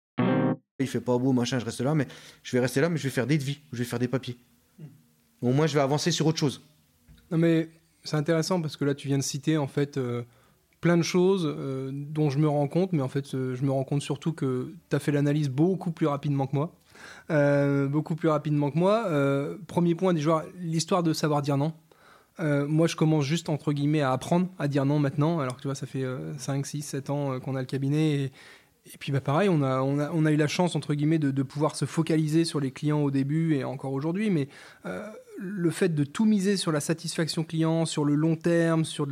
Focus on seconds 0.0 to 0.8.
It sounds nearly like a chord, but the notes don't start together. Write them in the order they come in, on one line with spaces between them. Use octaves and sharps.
B2 F#3 G3 C4 D#3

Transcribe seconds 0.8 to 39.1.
il fait pas beau, machin, je reste là, mais je vais rester là, mais je vais faire des devis, je vais faire des papiers. Au moins, je vais avancer sur autre chose. Non mais c'est intéressant parce que là tu viens de citer en fait euh, plein de choses euh, dont je me rends compte, mais en fait euh, je me rends compte surtout que tu as fait l'analyse beaucoup plus rapidement que moi. Beaucoup plus rapidement que moi. Premier point, déjà, l'histoire de savoir dire non. Moi, je commence juste, entre guillemets, à apprendre à dire non maintenant, alors que tu vois, ça fait euh, 5, 6, 7 ans qu'on a le cabinet. Et, puis, bah, pareil, on a, on, a, eu la chance, entre guillemets, de, de pouvoir se focaliser sur les clients au début et encore aujourd'hui. Mais le fait de tout miser sur la satisfaction client, sur le long terme, sur de